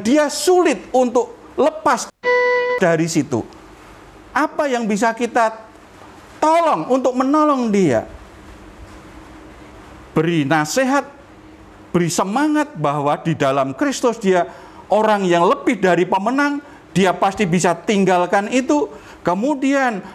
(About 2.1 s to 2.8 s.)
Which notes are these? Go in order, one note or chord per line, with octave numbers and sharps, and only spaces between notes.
B4